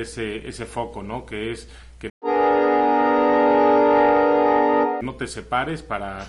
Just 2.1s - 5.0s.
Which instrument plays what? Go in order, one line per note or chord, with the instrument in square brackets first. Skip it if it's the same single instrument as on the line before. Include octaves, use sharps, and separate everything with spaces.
[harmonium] B3 D4 G#4 A#4 A#5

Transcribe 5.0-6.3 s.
no te separes para,